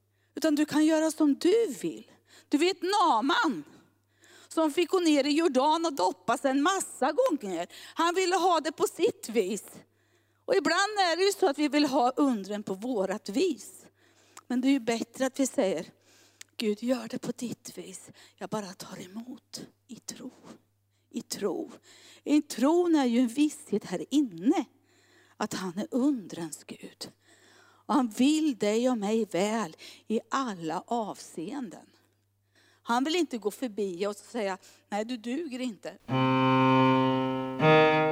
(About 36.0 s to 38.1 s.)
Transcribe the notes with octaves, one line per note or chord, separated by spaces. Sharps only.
C3
D#3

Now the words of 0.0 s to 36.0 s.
utan du kan göra som du vill. Du vet Naman, som fick gå ner i Jordan och doppa sig en massa gånger. Han ville ha det på sitt vis. Och ibland är det ju så att vi vill ha undren på vårat vis. Men det är ju bättre att vi säger, Gud gör det på ditt vis. Jag bara tar emot i tro i tro. I tron är ju en visshet här inne att han är undrens Gud. Och han vill dig och mig väl i alla avseenden. Han vill inte gå förbi oss och säga, nej du duger inte.